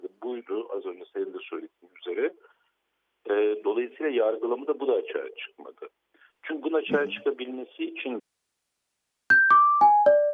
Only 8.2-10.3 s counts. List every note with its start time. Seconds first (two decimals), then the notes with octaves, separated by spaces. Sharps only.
9.30 G6
9.51 D6
9.81 G#5
10.06 D5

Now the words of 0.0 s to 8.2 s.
de buydu. Az önce senin de söylediğin üzere. E, dolayısıyla yargılamada bu da açığa çıkmadı. Çünkü bunun açığa çıkabilmesi için